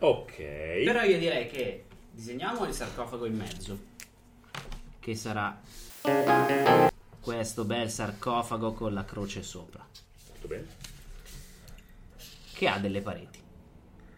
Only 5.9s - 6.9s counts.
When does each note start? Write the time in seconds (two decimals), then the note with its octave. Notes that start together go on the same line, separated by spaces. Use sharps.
6.05 C#3 D4
6.27 C2 F4 G#4 G#5
6.49 C#3
6.66 B1 F2 D#3 C4 A4 G#5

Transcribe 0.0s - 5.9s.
Ok. Però io direi che disegniamo il sarcofago in mezzo, che sarà